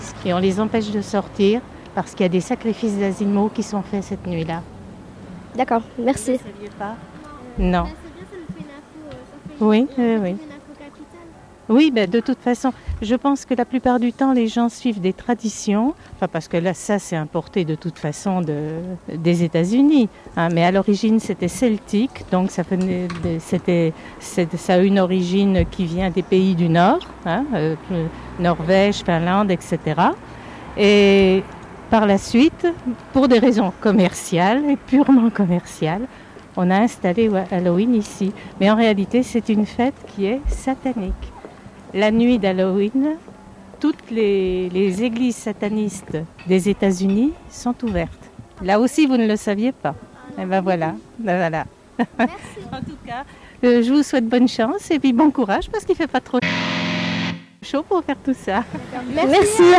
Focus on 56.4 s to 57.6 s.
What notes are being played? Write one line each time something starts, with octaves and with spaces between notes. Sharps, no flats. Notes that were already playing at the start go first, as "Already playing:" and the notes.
F2 A2